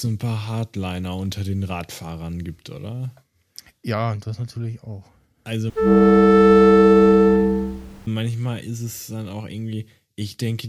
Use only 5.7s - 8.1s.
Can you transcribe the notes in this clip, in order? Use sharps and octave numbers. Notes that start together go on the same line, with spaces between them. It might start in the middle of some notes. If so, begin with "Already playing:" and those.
C2 A4